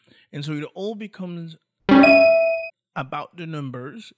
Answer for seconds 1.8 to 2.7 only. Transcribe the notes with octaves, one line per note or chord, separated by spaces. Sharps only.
G3 C#4
E5 D#7